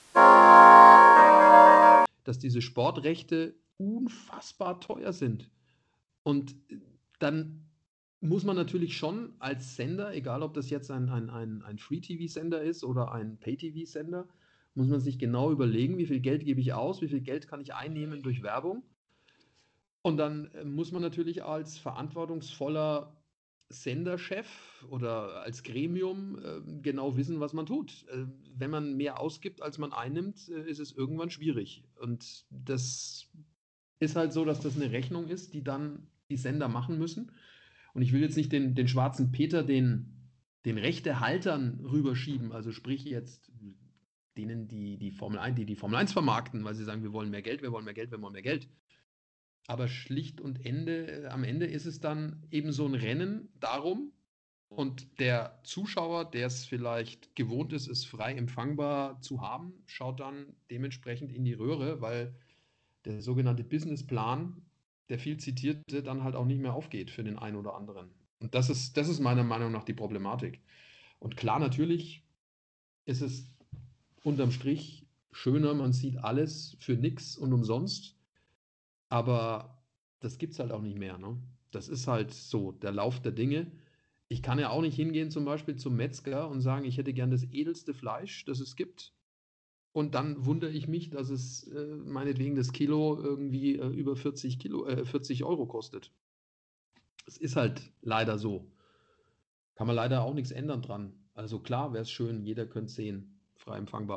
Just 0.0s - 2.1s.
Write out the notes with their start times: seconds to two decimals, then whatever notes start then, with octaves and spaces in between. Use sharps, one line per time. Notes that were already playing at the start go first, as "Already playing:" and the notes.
0.15 G#3 C4 F4 A#4 C#5
1.15 G3 A#3 D#4 C5 D#5
1.40 C#5 F5
1.53 C#5 F5
1.65 C5 D#5
1.81 A#4 C#5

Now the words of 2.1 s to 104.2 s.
dass diese Sportrechte unfassbar teuer sind. Und dann muss man natürlich schon als Sender, egal ob das jetzt ein, ein, ein, ein Free-TV-Sender ist oder ein Pay-TV-Sender, muss man sich genau überlegen, wie viel Geld gebe ich aus, wie viel Geld kann ich einnehmen durch Werbung. Und dann äh, muss man natürlich als verantwortungsvoller Senderchef oder als Gremium äh, genau wissen, was man tut. Äh, wenn man mehr ausgibt, als man einnimmt, äh, ist es irgendwann schwierig. Und das ist halt so, dass das eine Rechnung ist, die dann die Sender machen müssen. Und ich will jetzt nicht den, den schwarzen Peter den, den Rechtehaltern rüberschieben, also sprich jetzt denen, die die Formel 1, die die Formel 1 vermarkten, weil sie sagen, wir wollen mehr Geld, wir wollen mehr Geld, wir wollen mehr Geld. Aber schlicht und Ende, äh, am Ende ist es dann eben so ein Rennen darum, und der Zuschauer, der es vielleicht gewohnt ist, es frei empfangbar zu haben, schaut dann dementsprechend in die Röhre, weil der sogenannte Businessplan der viel zitierte, dann halt auch nicht mehr aufgeht für den einen oder anderen. Und das ist, das ist meiner Meinung nach die Problematik. Und klar, natürlich ist es unterm Strich schöner, man sieht alles für nichts und umsonst. Aber das gibt es halt auch nicht mehr. Ne? Das ist halt so der Lauf der Dinge. Ich kann ja auch nicht hingehen, zum Beispiel zum Metzger und sagen, ich hätte gern das edelste Fleisch, das es gibt. Und dann wundere ich mich, dass es äh, meinetwegen das Kilo irgendwie äh, über 40, Kilo, äh, 40 Euro kostet. Es ist halt leider so. Kann man leider auch nichts ändern dran. Also klar wäre es schön, jeder könnte sehen, frei empfangbar.